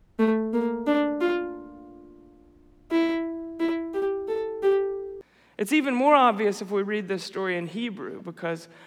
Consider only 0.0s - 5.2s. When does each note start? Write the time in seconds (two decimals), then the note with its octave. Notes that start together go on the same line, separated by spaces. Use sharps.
0.19 A3
0.54 A#3
0.87 D4
1.21 F4
2.91 E4
3.60 E4
3.94 G4
4.28 A4
4.63 G4